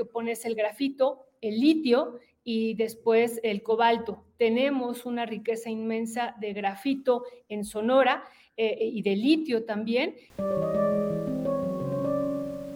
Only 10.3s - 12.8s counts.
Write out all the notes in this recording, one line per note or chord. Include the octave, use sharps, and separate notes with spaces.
G3 D5
C#5
E3
D#5
G#3 D5
G#3
E3
C4
B3 C#5
F#3
C#3 C5
C#5
C#4
D5